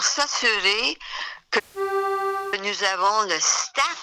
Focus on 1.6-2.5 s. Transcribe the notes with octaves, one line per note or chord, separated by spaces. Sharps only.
G4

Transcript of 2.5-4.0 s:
nous avons le staff